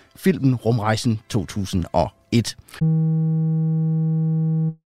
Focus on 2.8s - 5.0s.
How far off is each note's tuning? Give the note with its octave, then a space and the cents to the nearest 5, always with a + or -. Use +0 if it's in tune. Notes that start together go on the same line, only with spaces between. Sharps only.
D#3 +45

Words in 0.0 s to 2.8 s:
filmen Rumrejsen 2001.